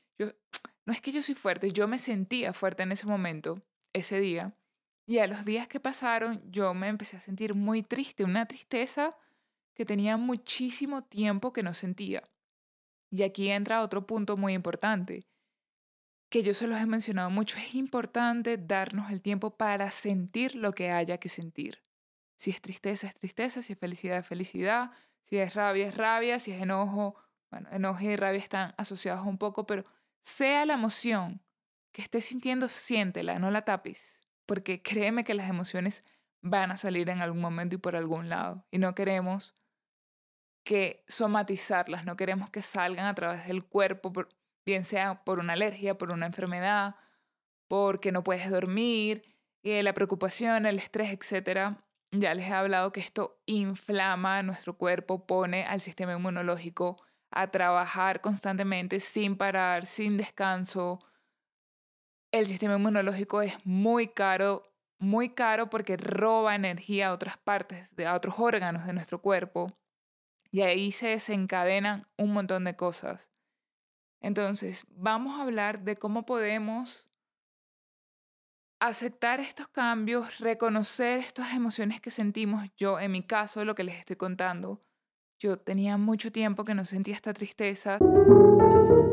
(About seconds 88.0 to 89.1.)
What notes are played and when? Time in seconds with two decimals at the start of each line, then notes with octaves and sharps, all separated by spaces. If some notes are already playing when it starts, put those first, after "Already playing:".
88.01 F#4
88.15 G4
88.28 A#2 G3 G#4
88.59 A4
88.75 A4
88.90 A#4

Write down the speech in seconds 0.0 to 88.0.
Yo, no es que yo soy fuerte, yo me sentía fuerte en ese momento, ese día. Y a los días que pasaron, yo me empecé a sentir muy triste, una tristeza que tenía muchísimo tiempo que no sentía. Y aquí entra otro punto muy importante, que yo se los he mencionado mucho, es importante darnos el tiempo para sentir lo que haya que sentir. Si es tristeza, es tristeza, si es felicidad, es felicidad, si es rabia, es rabia, si es enojo, bueno, enojo y rabia están asociados un poco, pero sea la emoción que estés sintiendo, siéntela, no la tapes, porque créeme que las emociones van a salir en algún momento y por algún lado, y no queremos que somatizarlas, no queremos que salgan a través del cuerpo, bien sea por una alergia, por una enfermedad, porque no puedes dormir, eh, la preocupación, el estrés, etc. Ya les he hablado que esto inflama nuestro cuerpo, pone al sistema inmunológico a trabajar constantemente sin parar, sin descanso. El sistema inmunológico es muy caro, muy caro porque roba energía a otras partes, a otros órganos de nuestro cuerpo. Y ahí se desencadenan un montón de cosas. Entonces, vamos a hablar de cómo podemos aceptar estos cambios, reconocer estas emociones que sentimos. Yo, en mi caso, lo que les estoy contando, yo tenía mucho tiempo que no sentía esta tristeza.